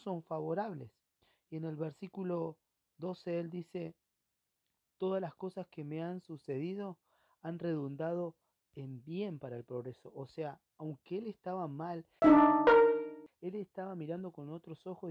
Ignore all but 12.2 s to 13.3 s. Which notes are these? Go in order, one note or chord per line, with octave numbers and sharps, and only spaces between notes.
D4 D#4 E5
A#4